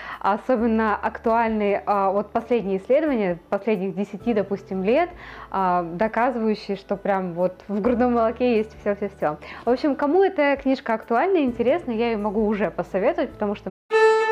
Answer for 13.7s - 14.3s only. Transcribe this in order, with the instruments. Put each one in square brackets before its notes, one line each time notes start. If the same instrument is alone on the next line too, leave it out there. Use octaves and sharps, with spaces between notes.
[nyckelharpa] A4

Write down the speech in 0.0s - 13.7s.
особенно актуальны а, вот последние исследования последних 10, допустим, лет, а, доказывающие, что прям вот в грудном молоке есть все-все-все. В общем, кому эта книжка актуальна и интересна, я ее могу уже посоветовать, потому что